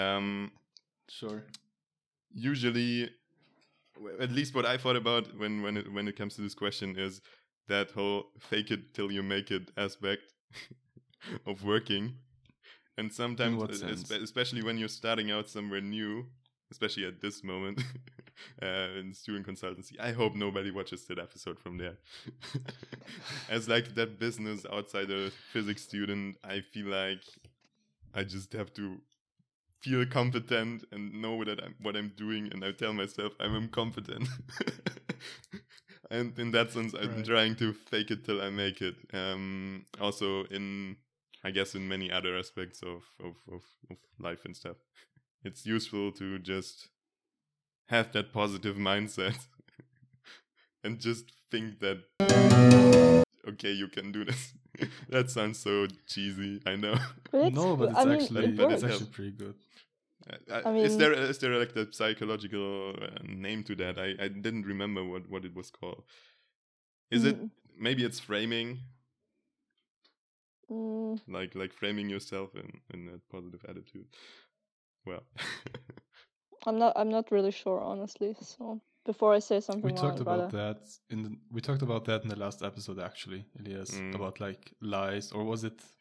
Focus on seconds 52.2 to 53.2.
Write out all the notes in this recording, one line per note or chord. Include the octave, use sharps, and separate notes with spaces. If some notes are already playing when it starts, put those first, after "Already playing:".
Already playing: G3
B2
B2
E2
E2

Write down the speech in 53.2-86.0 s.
okay, you can do this. that sounds so cheesy, I know. But it's no, but it's I mean, actually it but it's actually pretty good. I is mean- there is there like the psychological uh, name to that? I, I didn't remember what, what it was called. Is it Mm. maybe it's framing Mm, like like framing yourself in in a positive attitude? Well, I'm not. I'm not really sure, honestly. So before I say something, We more, talked about rather- that in the, we talked about that in the last episode actually, Elias, Mm. about like lies or was it